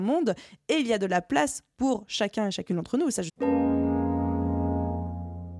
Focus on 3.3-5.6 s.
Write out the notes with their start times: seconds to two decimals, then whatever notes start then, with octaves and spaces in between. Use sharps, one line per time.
3.40 F2 G#3 A#3 C#4 B4 A5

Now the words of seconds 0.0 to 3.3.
monde, et il y a de la place pour chacun et chacune d'entre nous, ça je